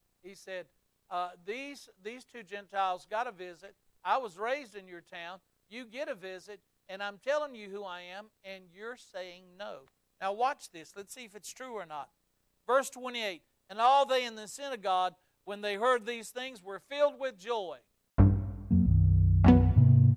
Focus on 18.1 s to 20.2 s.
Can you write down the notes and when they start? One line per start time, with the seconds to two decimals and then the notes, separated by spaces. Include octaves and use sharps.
18.18 A1 G2
18.71 F2 F#3 A#3
18.85 B1 F#2 D#3
19.44 E2 F#3 B3
19.76 G#2 C3 A#3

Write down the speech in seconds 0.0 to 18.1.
He said, uh, these, these two Gentiles got a visit. I was raised in your town. You get a visit, and I'm telling you who I am, and you're saying no. Now, watch this. Let's see if it's true or not. Verse 28 And all they in the synagogue, when they heard these things, were filled with joy.